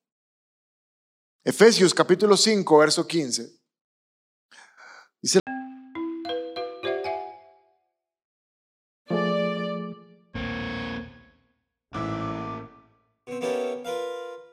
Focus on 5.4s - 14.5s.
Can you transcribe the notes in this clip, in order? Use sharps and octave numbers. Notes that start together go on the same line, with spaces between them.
C4
E4
B4 F5
F#4 B4 F5
F4 G4 C5 D5 E5 F#5
E5 F#5 G#5
F3 A3 G#4 D5
A#1 D#2 A2 A#3 C4 C#5
A1 G#2 E3 A#3 E4 E5 D6
B2 C4
A#3 B3 C#4 E4 G4 A4
F4 A#4 B4 F5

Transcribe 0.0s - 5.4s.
Efesios capítulo 5, verso 15. Dice